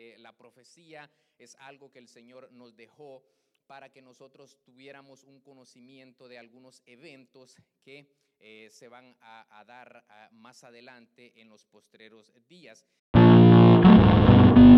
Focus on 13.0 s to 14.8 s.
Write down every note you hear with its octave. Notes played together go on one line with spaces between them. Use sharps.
A#2 F3
F#3 G#3 A3
D#1 G#2
B1 G2 B2
G1 B3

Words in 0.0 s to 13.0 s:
la profecía es algo que el Señor nos dejó para que nosotros tuviéramos un conocimiento de algunos eventos que eh, se van a, dar ah, más adelante en los postreros días.